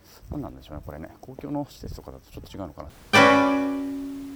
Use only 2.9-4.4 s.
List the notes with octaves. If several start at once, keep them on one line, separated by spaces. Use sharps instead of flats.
C#4 F#4 B4 D5 G5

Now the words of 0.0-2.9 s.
何なんでしょうねこれね。公共の施設とかだとちょっと違うのかな。